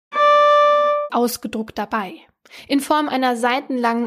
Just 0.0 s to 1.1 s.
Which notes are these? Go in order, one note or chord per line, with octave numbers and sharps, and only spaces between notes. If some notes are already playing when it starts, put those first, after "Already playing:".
D5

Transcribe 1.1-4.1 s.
ausgedruckt dabei in Form einer seitenlangen